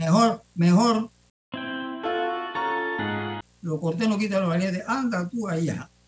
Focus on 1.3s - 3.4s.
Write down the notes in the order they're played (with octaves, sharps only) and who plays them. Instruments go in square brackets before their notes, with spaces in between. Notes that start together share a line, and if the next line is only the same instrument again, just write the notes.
[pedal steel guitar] C4 E4 G5
[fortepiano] F4 A4 [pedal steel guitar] F#4
[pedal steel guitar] C#4 F4 A4 [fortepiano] A#5 C#6
[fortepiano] G#2 [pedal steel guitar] F4 G#4 F#5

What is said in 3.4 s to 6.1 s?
lo corté, no quita los valientes, anda tú allá.